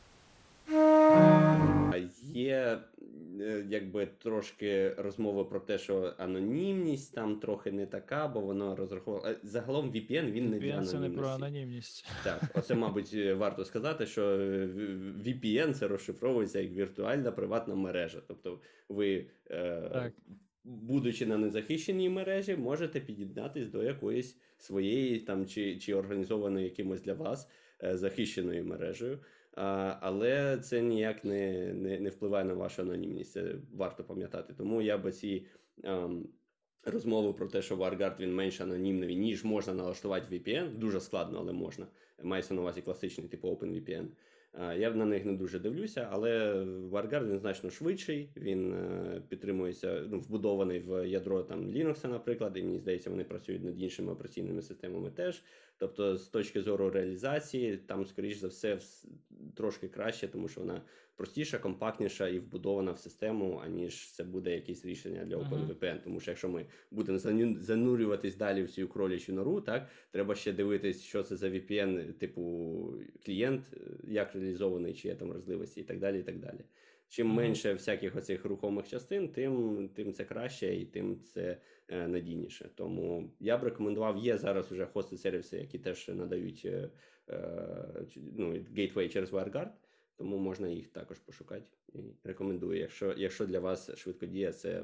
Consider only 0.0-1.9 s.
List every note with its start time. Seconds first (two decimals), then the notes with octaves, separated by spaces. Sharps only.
0.68 D#4
1.10 D#3 F#3
1.58 G1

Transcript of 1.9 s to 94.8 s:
А Є е, якби трошки розмови про те, що анонімність там трохи не така, бо воно розраховувало. Загалом VPN він VPN не для анонімності. це не про анонімність. Так, оце, мабуть, варто сказати, що VPN це розшифровується як віртуальна приватна мережа. Тобто ви. Е, так будучи на незахищеній мережі, можете під'єднатись до якоїсь своєї там чи чи організованої якимось для вас е, захищеною мережею. Але це ніяк не, не не, впливає на вашу анонімність. Це варто пам'ятати. Тому я би ці. Ем, Розмову про те, що WarGuard він менш анонімний, ніж можна налаштувати VPN, дуже складно, але можна. Мається на увазі класичний, типу OpenVPN. Я на них не дуже дивлюся, але WarGuard він значно швидший, він е, підтримується, ну, вбудований в ядро там Linux, наприклад, і мені здається, вони працюють над іншими операційними системами теж. Тобто, з точки зору реалізації, там, скоріш за все, трошки краще, тому що вона простіша, компактніша і вбудована в систему, аніж це буде якесь рішення для OpenVPN. Uh-huh. Тому що якщо ми будемо занурюватись далі в цю кролячу нору, так треба ще дивитись, що це за VPN, типу клієнт, як реалізований, чи є там розливості, і так далі. і так далі. Чим менше всяких оцих рухомих частин, тим тим це краще і тим це е, надійніше. Тому я б рекомендував, є зараз вже хости сервіси, які теж надають е, е, ну, Gateway через WireGuard, тому можна їх також пошукати. І Рекомендую, якщо якщо для вас швидкодія це